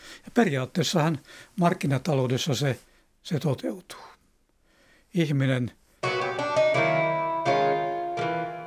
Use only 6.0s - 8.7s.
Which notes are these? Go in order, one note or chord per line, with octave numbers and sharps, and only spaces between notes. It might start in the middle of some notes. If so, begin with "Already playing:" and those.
A#2 F#3 B3 F#4
G4
D4
D#4
D#3 F#3 A#3 E4
D#3 G#3 C#4 F4
E3 G3 A#3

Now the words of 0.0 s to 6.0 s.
Ja periaatteessahan markkinataloudessa se, se toteutuu. Ihminen